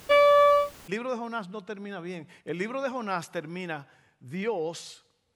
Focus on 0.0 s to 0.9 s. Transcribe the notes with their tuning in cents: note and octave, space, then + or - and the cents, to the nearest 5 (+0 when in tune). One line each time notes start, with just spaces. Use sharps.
D5 -30